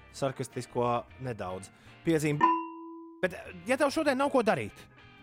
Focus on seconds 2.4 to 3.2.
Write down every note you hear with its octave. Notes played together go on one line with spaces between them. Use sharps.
E4 B5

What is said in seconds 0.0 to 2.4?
sarkastisko nedaudz piezīmi.